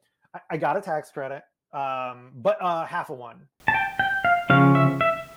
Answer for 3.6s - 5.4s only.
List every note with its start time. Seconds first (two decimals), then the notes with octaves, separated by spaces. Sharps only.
3.68 A5
3.74 G5
3.99 G5
4.25 F5
4.50 C#3 F3 C#4 F5
4.75 E5
5.01 E5